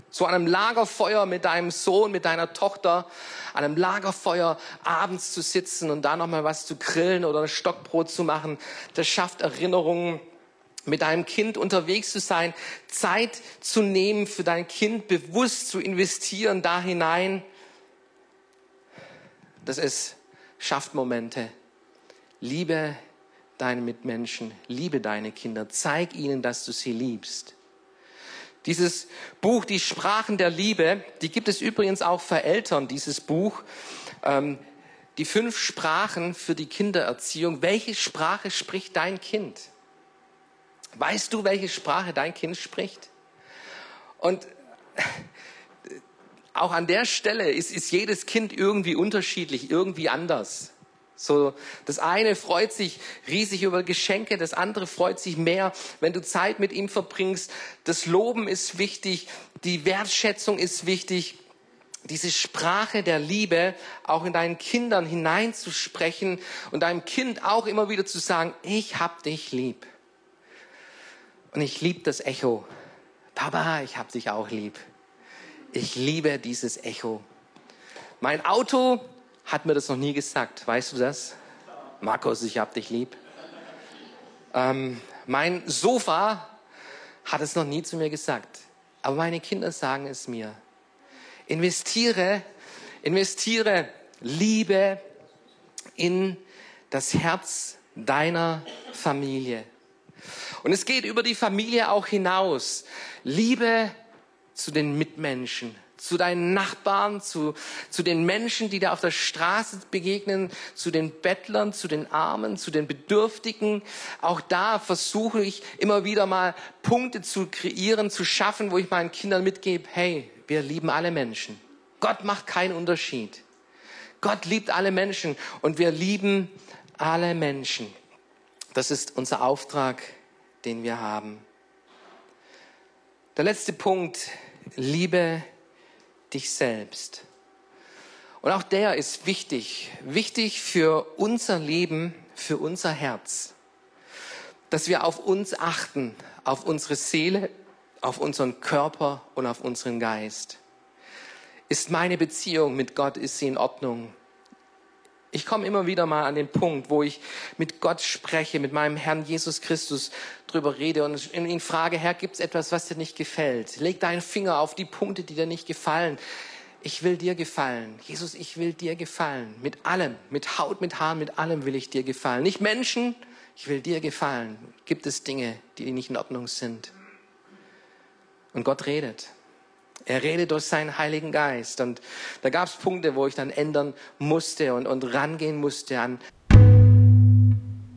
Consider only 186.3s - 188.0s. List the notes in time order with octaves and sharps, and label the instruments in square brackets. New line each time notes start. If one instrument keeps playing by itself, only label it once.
[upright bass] G#2 B3